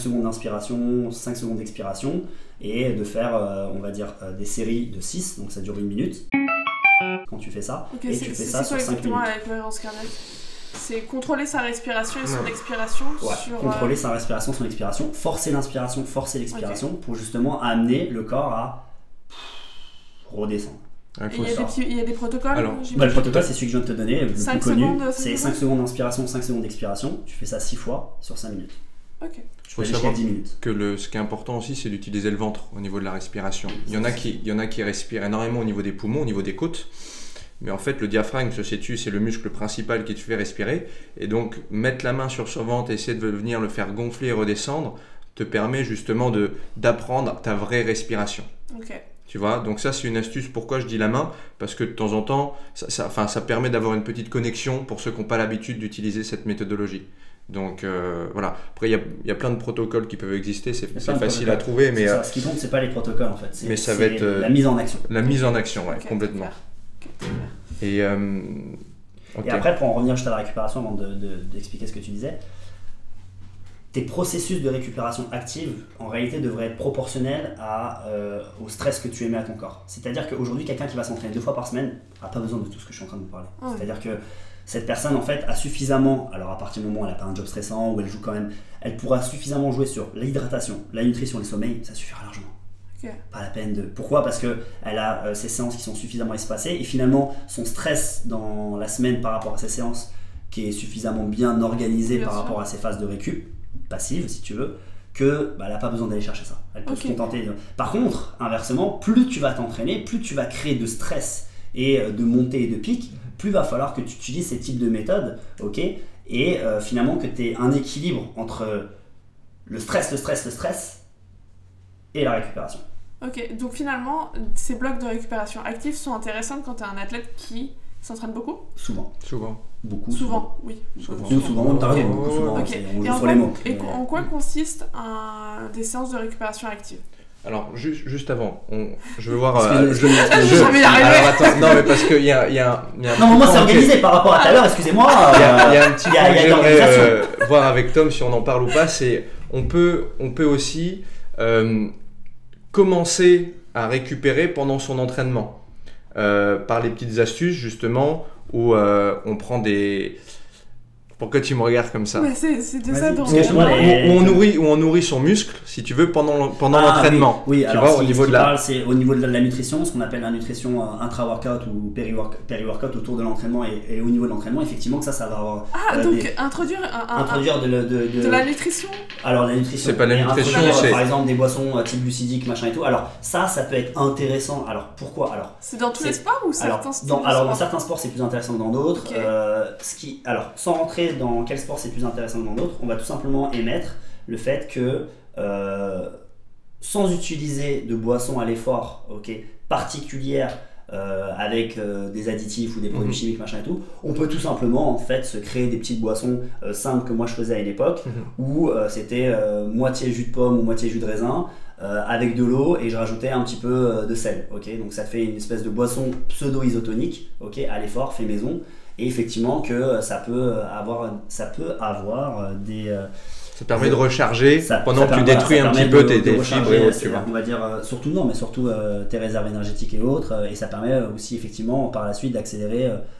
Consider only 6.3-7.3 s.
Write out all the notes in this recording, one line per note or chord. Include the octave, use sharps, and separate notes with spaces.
C#4
E5
C#6
G5
F#3